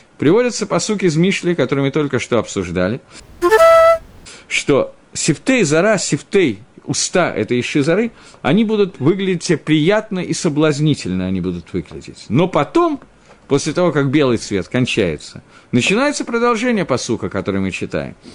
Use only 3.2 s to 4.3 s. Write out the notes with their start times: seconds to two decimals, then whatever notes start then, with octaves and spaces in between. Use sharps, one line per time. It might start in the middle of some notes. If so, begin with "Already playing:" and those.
3.42 F4
3.50 A4
3.59 E5